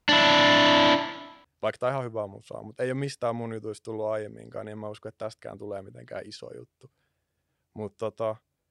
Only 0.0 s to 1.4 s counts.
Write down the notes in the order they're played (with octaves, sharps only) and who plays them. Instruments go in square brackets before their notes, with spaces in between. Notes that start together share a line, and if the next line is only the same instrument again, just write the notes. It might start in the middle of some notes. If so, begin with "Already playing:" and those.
[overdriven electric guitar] D4 E4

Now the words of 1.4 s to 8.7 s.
Vaikka tämä on ihan hyvä musaa, mutta ei ole mistään mun jutuista tullut aiemminkaan, niin en mä usko, että tästäkään tulee mitenkään iso juttu. Mutta tota,